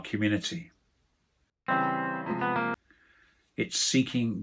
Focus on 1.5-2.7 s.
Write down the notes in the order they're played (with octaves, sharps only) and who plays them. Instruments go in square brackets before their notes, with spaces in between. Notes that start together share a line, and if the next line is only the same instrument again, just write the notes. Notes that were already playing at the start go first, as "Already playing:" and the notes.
[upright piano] C#3 E3 G3 [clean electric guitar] C4
[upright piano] C3 F3 G#3
[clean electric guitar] B3
A#3